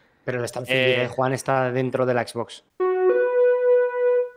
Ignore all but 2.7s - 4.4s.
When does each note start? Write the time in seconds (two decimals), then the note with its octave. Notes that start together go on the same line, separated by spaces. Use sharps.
2.80 F#4
3.10 B4